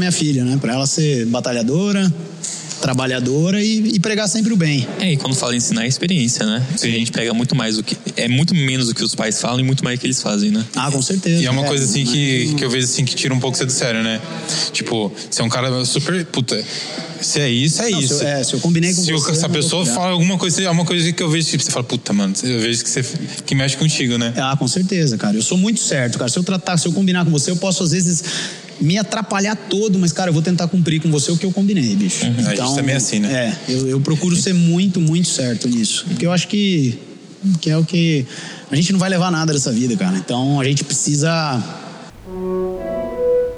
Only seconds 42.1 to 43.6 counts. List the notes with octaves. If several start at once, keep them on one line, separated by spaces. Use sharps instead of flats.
F#3
B2 F3 A#3 E4
B4